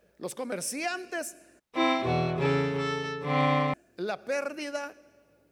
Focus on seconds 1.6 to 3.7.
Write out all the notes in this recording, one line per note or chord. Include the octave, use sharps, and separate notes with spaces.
C4 E4
E2 B2 F#4
C#3 A4
A4
D3 C4